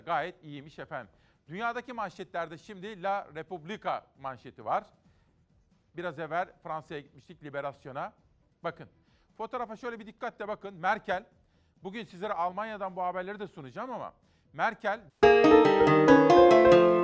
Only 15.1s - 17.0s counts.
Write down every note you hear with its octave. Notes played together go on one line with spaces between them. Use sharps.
A#3 G#4
D#4
A4
G3
A#4
D#3
C#4 B4
F4
C5
A3
C5
F3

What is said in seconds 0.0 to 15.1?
gayet iyiymiş efendim. Dünyadaki manşetlerde şimdi La Repubblica manşeti var. Biraz evvel Fransa'ya gitmiştik Liberasyon'a. Bakın fotoğrafa şöyle bir dikkatle bakın. Merkel, bugün sizlere Almanya'dan bu haberleri de sunacağım ama Merkel